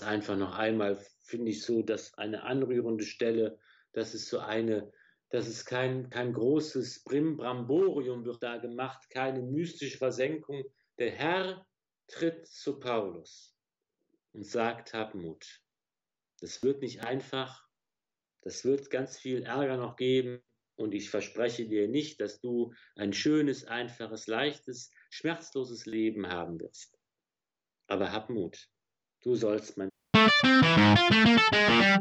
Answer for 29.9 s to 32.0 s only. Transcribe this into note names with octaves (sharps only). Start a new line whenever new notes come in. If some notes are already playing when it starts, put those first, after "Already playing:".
A3
D5
C4
E3
G#2
F4
A3
A#3
A4
G#3
A#2
G3